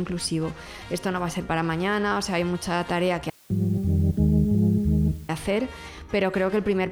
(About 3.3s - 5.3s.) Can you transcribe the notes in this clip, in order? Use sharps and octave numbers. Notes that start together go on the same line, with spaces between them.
G#2 F3 G3
F2 D#3
D#2 D#3 G#3
G#2 F3
D#2 D#3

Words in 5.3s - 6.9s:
hacer, pero creo que el primer